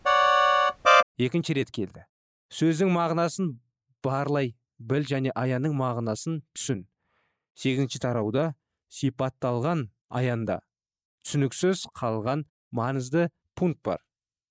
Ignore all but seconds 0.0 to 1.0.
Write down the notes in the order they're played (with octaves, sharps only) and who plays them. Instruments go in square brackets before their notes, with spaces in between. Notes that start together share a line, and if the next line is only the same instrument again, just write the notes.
[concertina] C#5 D5 F#5
C5 D5 D#5 F5 D6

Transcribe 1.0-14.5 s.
екінші рет келді. Сөздің мағынасын барлай біл және аяның мағынасын түсін. Сегізінші тарауда сипатталған аянда түсініксіз қалған маңызды пункт бар.